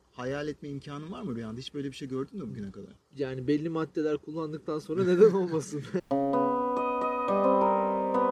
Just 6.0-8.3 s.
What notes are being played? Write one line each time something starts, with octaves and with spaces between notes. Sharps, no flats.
C#3
B3
D#5
D#5
G3
C4
A#4
B3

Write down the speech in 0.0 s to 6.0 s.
hayal etme imkanın var mı rüyanda? Hiç böyle bir şey gördün mü bugüne kadar? Yani belli maddeler kullandıktan sonra neden olmasın?